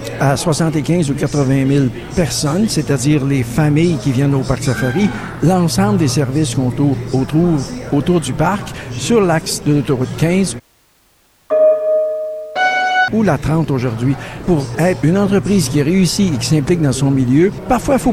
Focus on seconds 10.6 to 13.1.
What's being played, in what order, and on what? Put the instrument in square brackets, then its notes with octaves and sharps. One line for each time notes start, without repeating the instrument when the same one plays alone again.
[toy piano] A4 D#5 D6
[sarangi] F#5